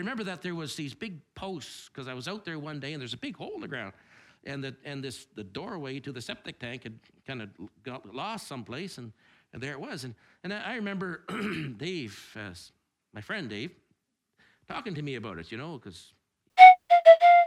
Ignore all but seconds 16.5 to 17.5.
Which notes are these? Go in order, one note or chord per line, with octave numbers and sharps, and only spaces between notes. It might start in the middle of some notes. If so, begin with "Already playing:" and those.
F#5
F5
E5
F5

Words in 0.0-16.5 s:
remember that there was these big posts because I was out there one day and there's a big hole in the ground. And, the, and this, the doorway to the septic tank had kind of got lost someplace, and, and there it was. And, and I remember Dave, uh, my friend Dave, talking to me about it, you know, because